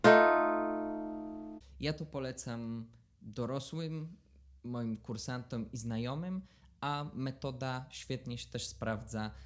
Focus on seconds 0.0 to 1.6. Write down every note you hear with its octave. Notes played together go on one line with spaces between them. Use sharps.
A3 D#4 F4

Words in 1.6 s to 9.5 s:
Ja tu polecam dorosłym, moim kursantom i znajomym, a metoda świetnie się też sprawdza